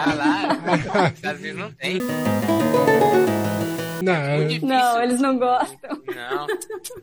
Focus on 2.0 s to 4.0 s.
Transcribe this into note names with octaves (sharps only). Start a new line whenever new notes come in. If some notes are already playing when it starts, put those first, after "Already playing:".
Already playing: B3
D#3
G#2
G#2
E4
D#2 D#4
C#3 B4
A4
D#2
G#4
D#2 F#4
G#2 E4
E3
E3
E3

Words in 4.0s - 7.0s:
Não, é muito eu- difícil. Não, eles não gostam. Não,